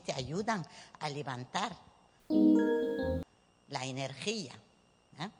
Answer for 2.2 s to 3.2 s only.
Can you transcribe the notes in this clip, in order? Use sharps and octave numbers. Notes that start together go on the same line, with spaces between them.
G#3 B3 D#4
A#4 G#6
C4
E2 C4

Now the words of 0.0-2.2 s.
te ayudan a levantar